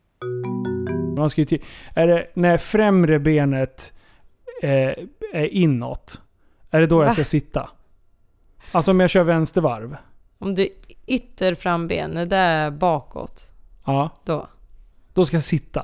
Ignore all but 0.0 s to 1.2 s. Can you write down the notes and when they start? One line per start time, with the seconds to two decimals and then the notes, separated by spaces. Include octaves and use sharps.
0.22 B2 F#4
0.44 G3 B3
0.65 F#2 F#4
0.87 E3 B3 G4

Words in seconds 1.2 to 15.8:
Man ska ju är det när främre benet eh, är inåt? Är det då jag Va? ska sitta? Alltså om jag kör vänstervarv? Om du ytterframbenet där bakåt, Ja. då, Då ska jag sitta.